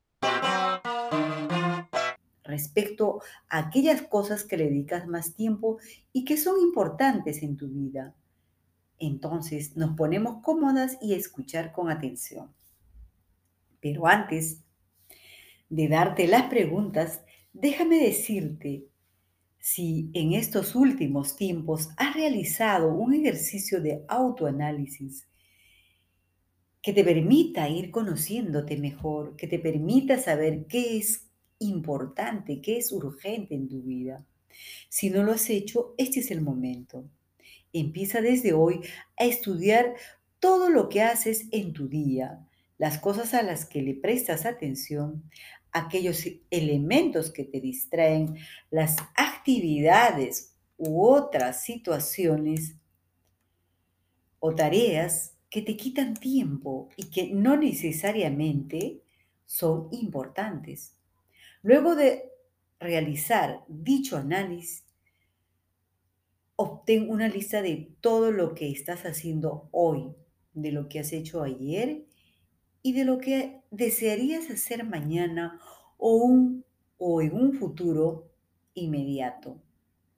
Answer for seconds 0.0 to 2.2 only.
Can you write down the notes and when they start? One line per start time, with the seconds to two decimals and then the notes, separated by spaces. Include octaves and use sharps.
0.22 A#2 C4 G4
0.42 F#3 B3 C4
0.85 A#3
1.11 D3
1.50 E3 F4
1.93 B2 B3 E5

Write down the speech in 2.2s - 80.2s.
respecto a aquellas cosas que le dedicas más tiempo y que son importantes en tu vida. Entonces nos ponemos cómodas y a escuchar con atención. Pero antes de darte las preguntas, déjame decirte si en estos últimos tiempos has realizado un ejercicio de autoanálisis que te permita ir conociéndote mejor, que te permita saber qué es importante, que es urgente en tu vida. Si no lo has hecho, este es el momento. Empieza desde hoy a estudiar todo lo que haces en tu día, las cosas a las que le prestas atención, aquellos elementos que te distraen, las actividades u otras situaciones o tareas que te quitan tiempo y que no necesariamente son importantes. Luego de realizar dicho análisis, obtén una lista de todo lo que estás haciendo hoy, de lo que has hecho ayer y de lo que desearías hacer mañana o, o en un futuro inmediato.